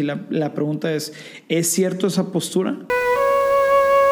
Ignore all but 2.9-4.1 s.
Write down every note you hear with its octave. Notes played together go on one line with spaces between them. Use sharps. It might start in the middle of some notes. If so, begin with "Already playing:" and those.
Already playing: B4
C#5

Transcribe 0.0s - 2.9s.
Y la, la pregunta es, ¿es cierto esa postura?